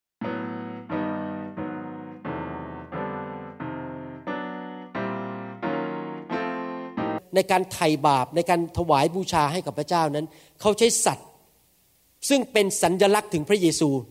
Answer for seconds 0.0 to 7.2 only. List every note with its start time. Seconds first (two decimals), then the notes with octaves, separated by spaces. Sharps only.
0.21 A2 F#3 B3
0.89 G2 D#3 G3 B3 D#4
1.57 G#2 D#3 F#3 B3
2.24 E2 C3 D#3 F#3 A3
2.92 F2 D3 G3 B3 D4
3.60 F2 C3 D#3
4.27 F#3 B3 D4
4.95 A#2 G3 C4 E4
5.62 D#3 F#3 A#3 C#4 F4
6.30 F3 A3 C4 F4
6.97 A2 F3 A#3 D#4 G4